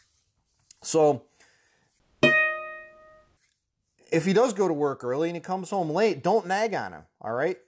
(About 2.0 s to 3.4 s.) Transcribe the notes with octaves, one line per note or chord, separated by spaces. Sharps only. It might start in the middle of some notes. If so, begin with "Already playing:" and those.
D#5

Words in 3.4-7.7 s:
if he does go to work early and he comes home late, don't nag on him, all right?